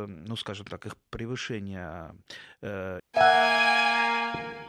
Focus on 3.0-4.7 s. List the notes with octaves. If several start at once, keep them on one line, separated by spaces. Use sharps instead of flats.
A#3 E5 F#5 G#5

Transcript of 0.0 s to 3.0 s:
ну, скажем так, их превышение э,